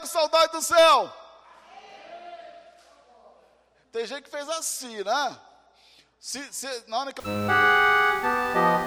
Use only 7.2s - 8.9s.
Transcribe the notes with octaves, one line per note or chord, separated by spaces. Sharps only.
G#2 E6
G4 G#4 F#5
B3 G4 A5
F3 B3 G4 D#5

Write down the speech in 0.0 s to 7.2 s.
com saudade do céu? Tem gente que fez assim, né? Se, se, na hora que